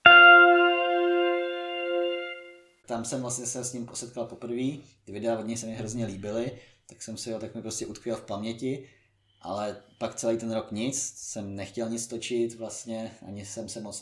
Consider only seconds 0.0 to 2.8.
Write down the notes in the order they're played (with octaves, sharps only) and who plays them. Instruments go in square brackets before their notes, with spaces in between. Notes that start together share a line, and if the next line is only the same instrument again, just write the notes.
[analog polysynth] F4 C5 [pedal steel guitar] F5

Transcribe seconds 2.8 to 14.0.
tam jsem vlastně se s ním posetkal poprvé, ty videa od něj se mi hrozně líbily, tak jsem si ho tak mi prostě utkvěl v paměti ale pak celý ten rok nic, jsem nechtěl nic točit vlastně, ani jsem se moc